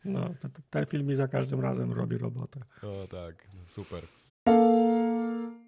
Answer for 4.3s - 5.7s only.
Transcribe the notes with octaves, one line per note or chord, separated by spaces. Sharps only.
A#3 A4 F5